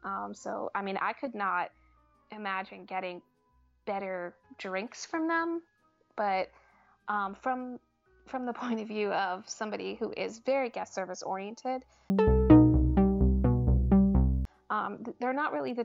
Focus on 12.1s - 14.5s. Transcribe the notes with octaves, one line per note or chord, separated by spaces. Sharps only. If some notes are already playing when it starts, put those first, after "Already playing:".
Already playing: G3
A4
C2
B2 D#4
C2
G3
C2
B2
C2
G3
C2